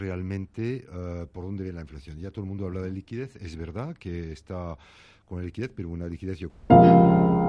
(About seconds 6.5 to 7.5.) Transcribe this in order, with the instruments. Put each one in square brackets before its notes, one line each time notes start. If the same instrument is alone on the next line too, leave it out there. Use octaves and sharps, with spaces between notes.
[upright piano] C#2 C3 F3 A#3 F5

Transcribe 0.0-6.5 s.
realmente uh, por dónde viene la inflación. Ya todo el mundo habla de liquidez, es verdad que está con la liquidez, pero una liquidez yo